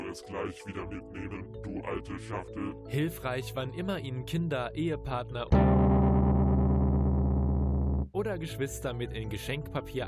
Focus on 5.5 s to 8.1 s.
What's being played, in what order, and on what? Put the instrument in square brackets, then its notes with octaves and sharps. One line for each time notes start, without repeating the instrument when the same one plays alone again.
[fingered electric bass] D2 C3 G3